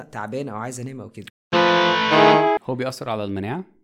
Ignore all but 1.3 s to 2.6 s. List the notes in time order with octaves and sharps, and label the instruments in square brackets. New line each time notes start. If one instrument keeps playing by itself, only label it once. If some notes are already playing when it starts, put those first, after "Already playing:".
[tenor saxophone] F3 [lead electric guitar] A3 B4
[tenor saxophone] D#3 [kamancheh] E4 G#4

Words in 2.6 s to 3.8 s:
هو بيأثر على المناعة؟